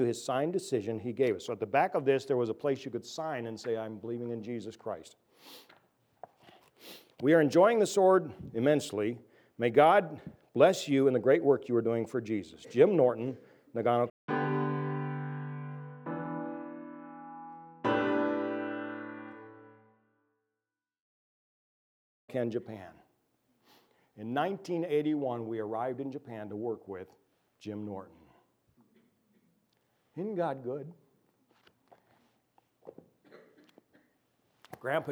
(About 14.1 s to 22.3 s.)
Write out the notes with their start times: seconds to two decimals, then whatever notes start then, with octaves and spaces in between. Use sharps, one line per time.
14.28 D3 B3 G4
16.06 E3 B3 D4
17.84 A2 A3 D4 G4 B4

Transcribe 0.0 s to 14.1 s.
his signed decision he gave us. So at the back of this, there was a place you could sign and say, I'm believing in Jesus Christ. We are enjoying the sword immensely. May God bless you in the great work you are doing for Jesus. Jim Norton, Nagano